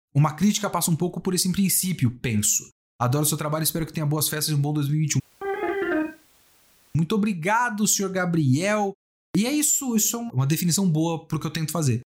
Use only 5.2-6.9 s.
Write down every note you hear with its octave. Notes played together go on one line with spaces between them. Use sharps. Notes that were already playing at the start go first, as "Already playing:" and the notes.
G4
G#4
F4
G4
F4
D#4